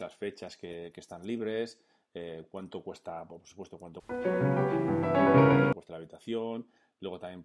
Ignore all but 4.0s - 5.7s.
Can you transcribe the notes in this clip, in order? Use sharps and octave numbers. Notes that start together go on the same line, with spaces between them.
B3 B4
F#3 C#5
B3 B4
C#3
B3 G4 G5
E3
G2
B3 E4 E5
G3 C#4 C#5
B3 B4
C#3 A#4
B3 A#4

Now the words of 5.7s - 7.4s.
cuesta la habitación. Luego también